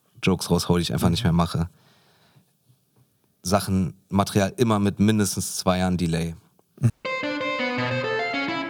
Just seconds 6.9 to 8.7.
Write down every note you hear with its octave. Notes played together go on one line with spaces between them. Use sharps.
C5
D4
C5
B3
B2
C5
A4
F5
C#4
E4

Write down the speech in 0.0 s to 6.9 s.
Jokes raushau, die ich einfach nicht mehr mache, Sachen, Material immer mit mindestens zwei Jahren Delay.